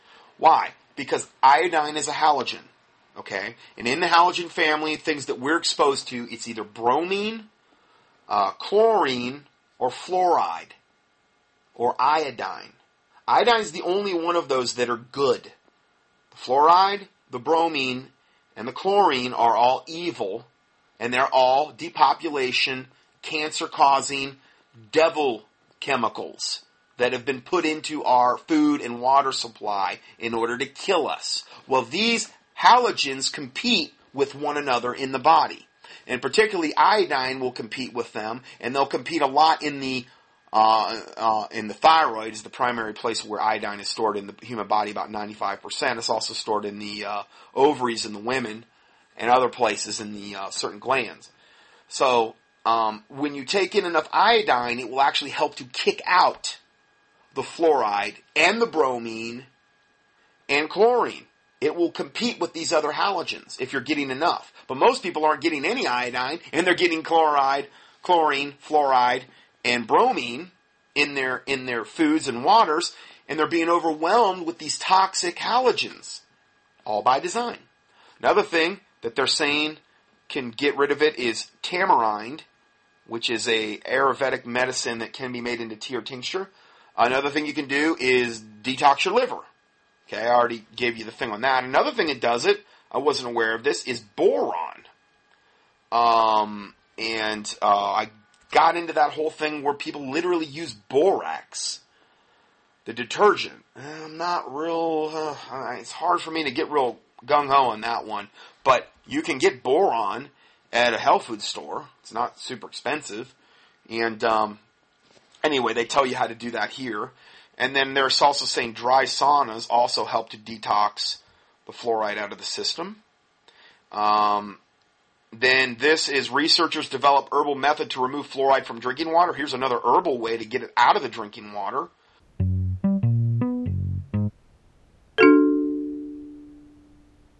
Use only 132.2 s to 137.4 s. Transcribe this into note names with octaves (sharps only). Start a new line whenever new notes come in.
F#2
G3
A#2
B3
F#1
G#2
D4 F#4 A4